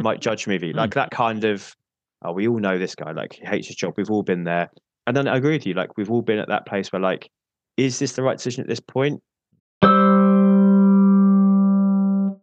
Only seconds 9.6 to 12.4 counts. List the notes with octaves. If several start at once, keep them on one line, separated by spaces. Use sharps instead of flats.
G3 C5 E6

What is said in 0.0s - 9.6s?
Mike Judge movie, Hmm. like that kind of. Oh, we all know this guy. Like he hates his job. We've all been there, and then I agree with you. Like we've all been at that place where, like, is this the right decision at this point?